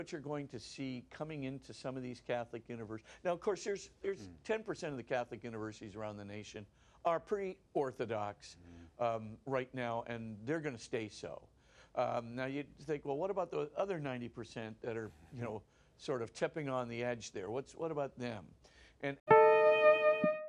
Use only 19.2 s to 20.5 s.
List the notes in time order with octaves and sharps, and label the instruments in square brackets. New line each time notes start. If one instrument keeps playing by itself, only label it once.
[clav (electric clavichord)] A4 [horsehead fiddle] D#5